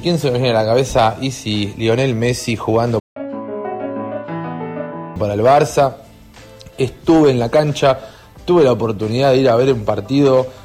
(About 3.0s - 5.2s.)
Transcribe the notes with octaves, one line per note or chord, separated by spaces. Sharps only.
C#4
A2
G#3
F#4
C#4
A2
D4
E3
B3
A4
D4
E3